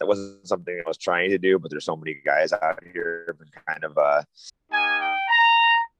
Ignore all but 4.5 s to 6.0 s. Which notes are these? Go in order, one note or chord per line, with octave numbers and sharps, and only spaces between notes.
A#3 D#4 G4 G#5
G5
A#5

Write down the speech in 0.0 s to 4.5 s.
That wasn't something I was trying to do, but there's so many guys out here, kind of uh,